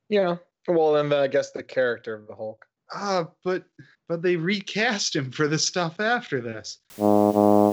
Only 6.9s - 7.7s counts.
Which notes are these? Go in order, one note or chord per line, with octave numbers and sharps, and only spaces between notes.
G#2
G#2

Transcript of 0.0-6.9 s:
Yeah. Well, and then I guess the character of the Hulk. Ah, but but they recast him for the stuff after this.